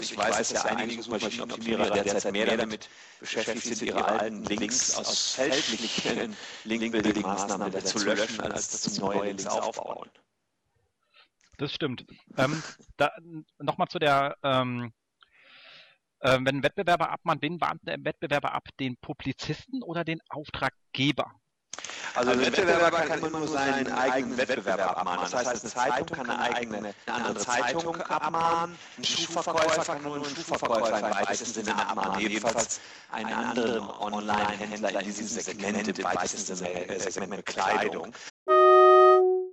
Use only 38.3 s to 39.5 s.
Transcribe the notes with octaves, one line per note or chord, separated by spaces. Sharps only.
F#4 D#5